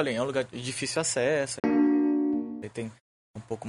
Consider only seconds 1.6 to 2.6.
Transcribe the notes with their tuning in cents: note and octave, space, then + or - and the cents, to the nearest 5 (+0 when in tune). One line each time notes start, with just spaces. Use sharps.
A#3 -5 D4 +0 F#4 +0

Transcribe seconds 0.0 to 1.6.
falei, é um lugar de difícil acesso,